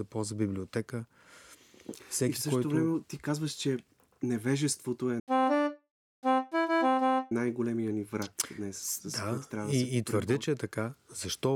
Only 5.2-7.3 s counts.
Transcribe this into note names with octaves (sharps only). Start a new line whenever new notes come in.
C4
D4
C4
E4
E4
C4
C4